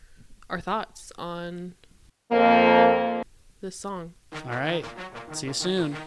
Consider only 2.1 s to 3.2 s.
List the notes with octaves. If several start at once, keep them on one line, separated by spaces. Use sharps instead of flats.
F2 A#3